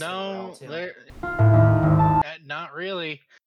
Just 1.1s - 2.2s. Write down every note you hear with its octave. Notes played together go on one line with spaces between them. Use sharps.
F4
A2
D#2
G#1
A5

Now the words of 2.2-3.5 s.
not really.